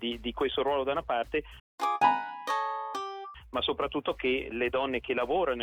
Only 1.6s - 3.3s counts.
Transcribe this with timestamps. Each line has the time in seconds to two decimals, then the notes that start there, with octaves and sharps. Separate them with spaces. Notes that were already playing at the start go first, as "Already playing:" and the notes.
1.80 F4 G#4 D6
2.01 F#5 G#5 A#5 B5
2.47 A4 C#5 D#5
2.95 G4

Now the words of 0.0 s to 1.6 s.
di questo ruolo da una parte,